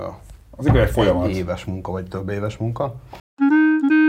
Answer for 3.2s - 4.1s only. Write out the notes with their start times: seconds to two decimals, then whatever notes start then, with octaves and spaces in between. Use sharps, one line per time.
3.41 C#4
3.50 D#4
3.83 C#4
3.90 D#4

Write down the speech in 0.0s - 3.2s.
Az egy folyamat. éves munka, vagy több éves munka.